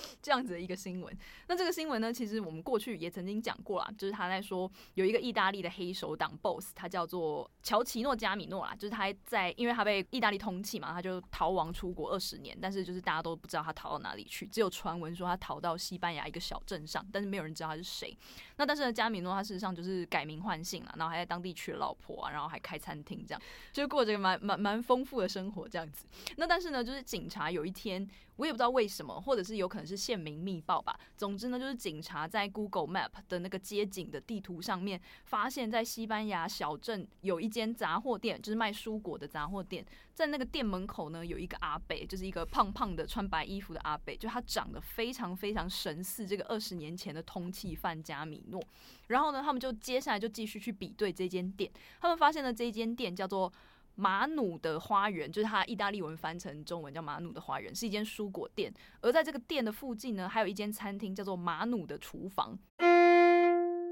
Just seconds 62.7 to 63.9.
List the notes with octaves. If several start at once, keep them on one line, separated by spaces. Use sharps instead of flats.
F4